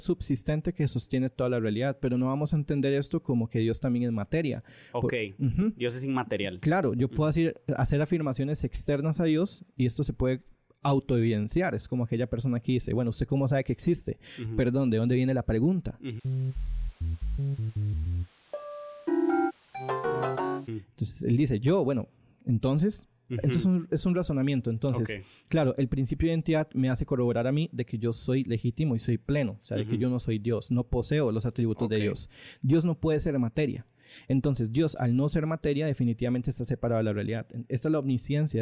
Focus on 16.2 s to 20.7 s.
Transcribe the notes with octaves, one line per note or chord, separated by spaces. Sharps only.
C3
F1
E1
E2
G#1
C#3
A2
G#2
D#2
F2
D5
D4 E4 F4
G5 F6
C3 G5
G4 A4 C5 F5
D#2 C3 F#4 A#4
F3 G4 B4 E5
C#3 E3 F#4 A#5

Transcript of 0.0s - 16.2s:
subsistente que sostiene toda la realidad, pero no vamos a entender esto como que Dios también es materia. Ok. Dios es inmaterial. Claro, yo puedo hacer, hacer afirmaciones externas a Dios y esto se puede autoevidenciar. Es como aquella persona que dice, bueno, ¿usted cómo sabe que existe? Perdón, ¿de dónde viene la pregunta?